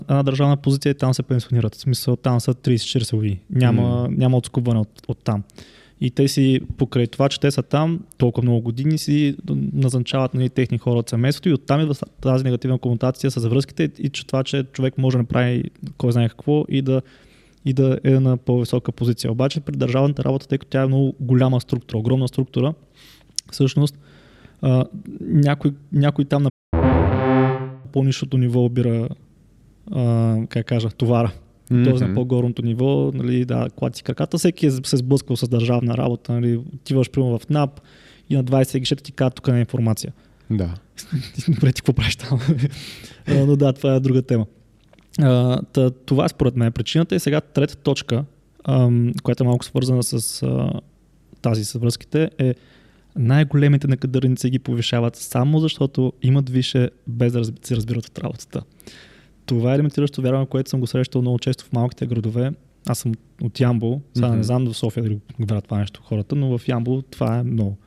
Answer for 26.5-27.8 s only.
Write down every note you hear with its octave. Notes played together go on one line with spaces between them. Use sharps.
E2
C3
E2
G2
C3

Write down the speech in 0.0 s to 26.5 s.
една държавна позиция, там се пенсионират. В смисъл, там са 30-40 години. Няма, mm. няма отскубване от, от там. И те си, покрай това, че те са там толкова много години, си назначават нали, техни хора от семейството и оттам идва тази негативна комутация с връзките и че това, че човек може да направи кой знае какво и да и да е на по-висока позиция. Обаче при държавната работа, тъй като тя е много голяма структура, огромна структура, всъщност а, някой, някой там на